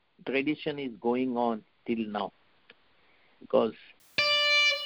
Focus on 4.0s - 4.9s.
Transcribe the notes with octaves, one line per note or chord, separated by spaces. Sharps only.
D5